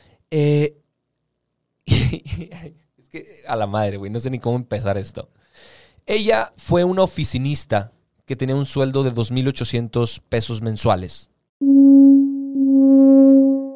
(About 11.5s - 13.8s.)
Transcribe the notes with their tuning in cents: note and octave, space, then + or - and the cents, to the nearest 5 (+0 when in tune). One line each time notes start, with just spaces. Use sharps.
C#4 -15
C#4 -40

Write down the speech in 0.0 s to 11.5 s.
Eh, es que a la madre, güey, no sé ni cómo empezar esto. Ella fue una oficinista que tenía un sueldo de 2.800 pesos mensuales.